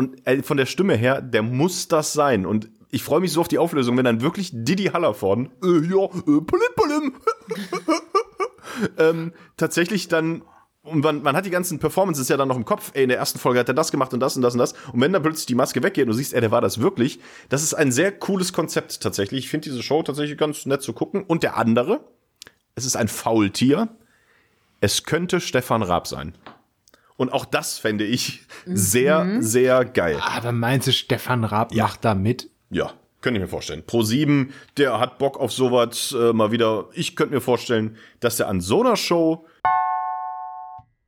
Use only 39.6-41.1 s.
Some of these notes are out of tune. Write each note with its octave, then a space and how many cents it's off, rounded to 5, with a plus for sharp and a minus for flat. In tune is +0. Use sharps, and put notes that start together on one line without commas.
F#5 +0 A5 +0 C#6 -45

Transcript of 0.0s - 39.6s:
Und äh, von der Stimme her, der muss das sein. Und ich freue mich so auf die Auflösung, wenn dann wirklich Didi Hallervorden, äh, ja, äh, palim, palim, ähm, tatsächlich dann und man, man hat die ganzen Performances ja dann noch im Kopf, ey, in der ersten Folge hat er das gemacht und das und das und das. Und wenn dann plötzlich die Maske weggeht und du siehst, ey, der war das wirklich, das ist ein sehr cooles Konzept tatsächlich. Ich finde diese Show tatsächlich ganz nett zu gucken. Und der andere, es ist ein Faultier. Es könnte Stefan Raab sein. Und auch das fände ich sehr, sehr geil. Aber meinst du, Stefan Raab macht da mit? Ja, könnte ich mir vorstellen. Pro 7, der hat Bock auf sowas äh, mal wieder. Ich könnte mir vorstellen, dass der an so einer Show,